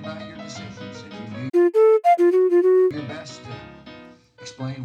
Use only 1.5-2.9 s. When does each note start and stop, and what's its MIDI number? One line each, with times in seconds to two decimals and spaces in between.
1.54 1.67 65
1.74 1.96 69
2.04 2.13 77
2.19 2.32 65
2.32 2.49 66
2.50 2.63 65
2.63 2.86 66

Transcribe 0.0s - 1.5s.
by your decisions and you